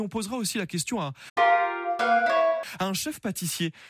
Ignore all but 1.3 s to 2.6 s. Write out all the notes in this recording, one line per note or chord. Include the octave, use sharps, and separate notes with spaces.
F4 G4 A#4 C6
A#3 B4 F5 F#5
E4 C#5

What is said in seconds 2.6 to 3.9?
un chef pâtissier